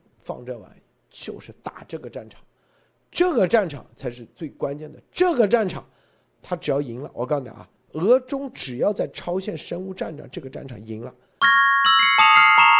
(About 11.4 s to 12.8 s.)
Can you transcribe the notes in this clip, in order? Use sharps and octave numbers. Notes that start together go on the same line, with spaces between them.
C#6 F6 G#6 A#6
E6 F#7
C7 C#7
A5 D#6 C#7 F7
F6 C7
A#5 C#6 E7 F7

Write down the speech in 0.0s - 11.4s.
放这玩意。就是打这个战场，这个战场才是最关键的。这个战场，他只要赢了，我告诉你啊，俄中只要在超限生物战场这个战场赢了，